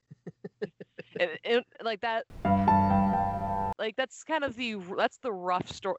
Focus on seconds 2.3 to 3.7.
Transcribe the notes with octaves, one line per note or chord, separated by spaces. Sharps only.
G2 F5
G2 A5
G2 G5
G2 G5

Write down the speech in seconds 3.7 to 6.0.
Like that's kind of the that's the rough story.